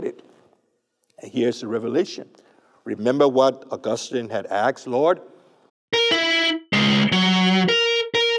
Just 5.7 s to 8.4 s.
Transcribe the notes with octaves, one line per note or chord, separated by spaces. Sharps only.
A#4
E4
C#2 G#3
F#3
A#4
A#4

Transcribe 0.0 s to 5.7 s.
it. And here's the revelation. Remember what Augustine had asked, Lord,